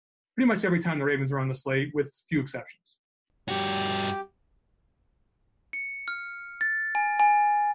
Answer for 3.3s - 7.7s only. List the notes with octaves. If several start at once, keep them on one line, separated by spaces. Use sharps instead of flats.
G2 F#4 G4
C#7
F6
A6
G#5
G#5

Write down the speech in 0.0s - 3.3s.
pretty much every time the Ravens are on the slate, with few exceptions.